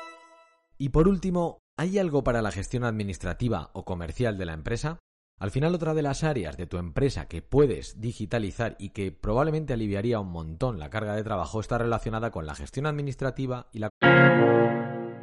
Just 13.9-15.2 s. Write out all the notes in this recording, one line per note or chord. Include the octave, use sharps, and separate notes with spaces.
C#3 F3 A#3 C#4
A#2